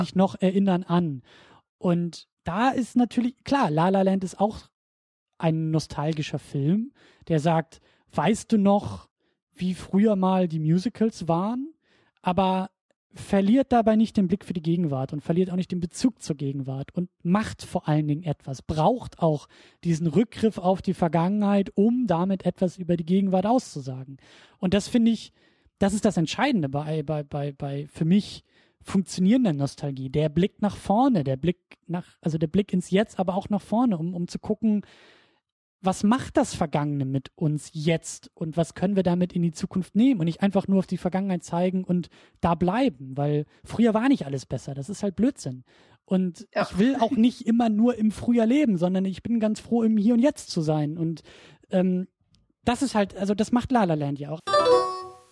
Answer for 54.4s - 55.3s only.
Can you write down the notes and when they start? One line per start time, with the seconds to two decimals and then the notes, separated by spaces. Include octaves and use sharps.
54.47 G4
54.53 D5
54.59 E4
54.65 B4
54.71 F#4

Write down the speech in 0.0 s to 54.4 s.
du dich noch erinnern an? Und da ist natürlich, klar, La La Land ist auch ein nostalgischer Film, der sagt, weißt du noch, wie früher mal die Musicals waren, aber verliert dabei nicht den Blick für die Gegenwart und verliert auch nicht den Bezug zur Gegenwart und macht vor allen Dingen etwas, braucht auch diesen Rückgriff auf die Vergangenheit, um damit etwas über die Gegenwart auszusagen. Und das finde ich, das ist das Entscheidende bei, bei, bei, bei, für mich funktionierender Nostalgie. Der Blick nach vorne, der Blick nach, also der Blick ins Jetzt, aber auch nach vorne, um, um zu gucken, was macht das Vergangene mit uns jetzt und was können wir damit in die Zukunft nehmen und nicht einfach nur auf die Vergangenheit zeigen und da bleiben, weil früher war nicht alles besser. Das ist halt Blödsinn. Und ja. ich will auch nicht immer nur im Frühjahr leben, sondern ich bin ganz froh, im Hier und Jetzt zu sein. Und ähm, das ist halt, also das macht La La Land ja auch.